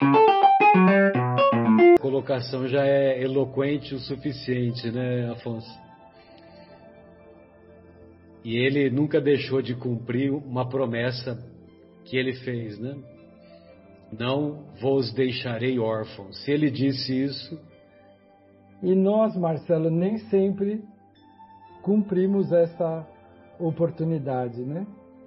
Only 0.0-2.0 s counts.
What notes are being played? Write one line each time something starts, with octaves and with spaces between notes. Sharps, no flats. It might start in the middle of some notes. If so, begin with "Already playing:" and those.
C#3
A4
G4
G5
G#4
F#3
G3
B2
C#5
A#2
A2
F4